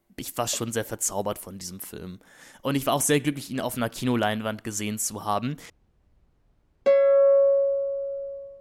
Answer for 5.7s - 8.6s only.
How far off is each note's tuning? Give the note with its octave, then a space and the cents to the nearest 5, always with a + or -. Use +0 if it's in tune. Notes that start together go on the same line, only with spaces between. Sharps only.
C#5 +0 E5 +40